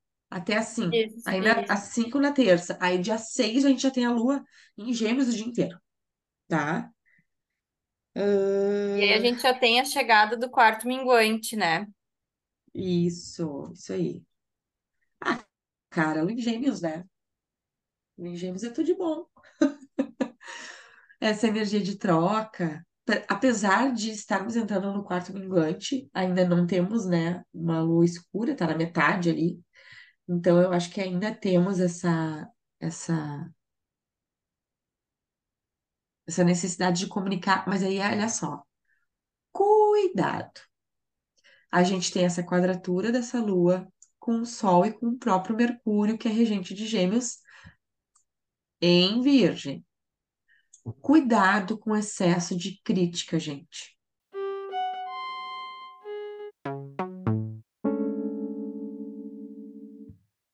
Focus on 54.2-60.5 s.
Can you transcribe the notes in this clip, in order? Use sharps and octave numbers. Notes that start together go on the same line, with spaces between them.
G4
F#5
C6
G#4
C#3
F#3
A2
G#3 A3 C#4 D4 A4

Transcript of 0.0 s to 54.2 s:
Até às 5. isso, Aí na, isso. às 5 na terça. Aí dia 6 a gente já tem a Lua em Gêmeos o dia inteiro, tá? E aí a gente já tem a chegada do quarto minguante, né? isso, isso aí. Ah, cara, Lua em Gêmeos, né? Lua em Gêmeos é tudo de bom. Essa energia de troca, pe- apesar de estarmos entrando no quarto minguante, ainda não temos, né, uma lua escura, tá na metade ali. Então eu acho que ainda temos essa essa essa necessidade de comunicar, mas aí olha só, cuidado. A gente tem essa quadratura dessa lua com o Sol e com o próprio Mercúrio, que é regente de Gêmeos em Virgem. Cuidado com o excesso de crítica, gente.